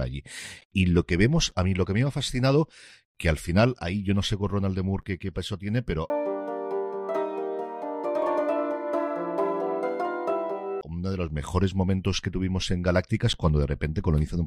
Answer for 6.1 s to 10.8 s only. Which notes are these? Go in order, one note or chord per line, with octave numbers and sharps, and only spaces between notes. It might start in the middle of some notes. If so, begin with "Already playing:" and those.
Already playing: A#3 D4 D5
G3
A#3
G3
G3
E5
G3 D#4 D#5
A#3
A#3
D4
F4 D5
D#4 D#5
D4 F4 C#5 D5
D4 D5
E4 F4 E5
D4
D4 E4 E5
F3
G3 E4 E5
B3
B3 F5
D#4 F4 F5
G3 E4 E5
G3